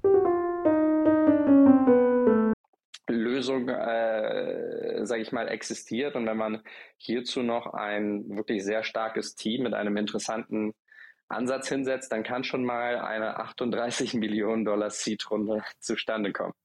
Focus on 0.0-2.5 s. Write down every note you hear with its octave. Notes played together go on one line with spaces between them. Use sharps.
G4
F#4
F4
D#4
D#4
D4
C#4
C4
B3
A3